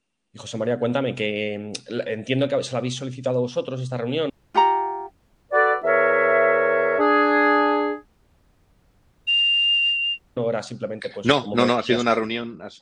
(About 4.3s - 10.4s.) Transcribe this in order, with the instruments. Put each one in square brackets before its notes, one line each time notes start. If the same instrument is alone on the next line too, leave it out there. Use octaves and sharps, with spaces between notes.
[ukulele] F4 G4 F#5 A#5
[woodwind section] F#4 A4 B4 D5
E2 A#4 C#5 E5
D4 G#4
[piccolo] F7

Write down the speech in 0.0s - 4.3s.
Y José María, cuéntame, que mm, entiendo que se la habéis solicitado vosotros esta reunión